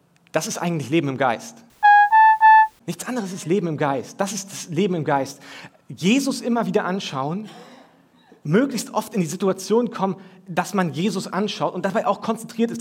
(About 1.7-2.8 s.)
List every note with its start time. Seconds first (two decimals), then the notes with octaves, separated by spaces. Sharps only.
1.84 G#5
2.12 A5
2.42 A5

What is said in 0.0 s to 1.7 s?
das ist eigentlich Leben im Geist.